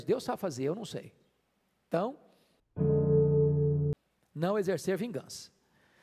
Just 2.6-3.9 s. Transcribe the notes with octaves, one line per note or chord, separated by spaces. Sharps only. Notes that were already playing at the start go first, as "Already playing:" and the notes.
F2 D3 F3 G#3 C#4